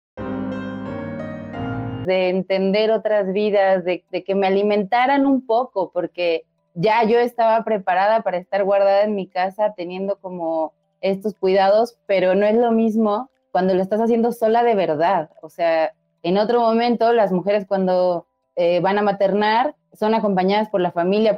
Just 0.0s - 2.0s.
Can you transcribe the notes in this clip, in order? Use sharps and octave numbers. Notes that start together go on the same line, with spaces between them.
G#1 G#2 G3 C4 C5
C5
G2 D#3 A#3 C#5
D#5
A#1 G#2 D#3 G#3 C4 F5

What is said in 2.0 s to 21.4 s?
de entender otras vidas, de, que me alimentaran un poco, porque ya yo estaba preparada para estar guardada en mi casa teniendo como estos cuidados, pero no es lo mismo cuando lo estás haciendo sola de verdad. O sea, en otro momento las mujeres cuando eh, van a maternar son acompañadas por la familia,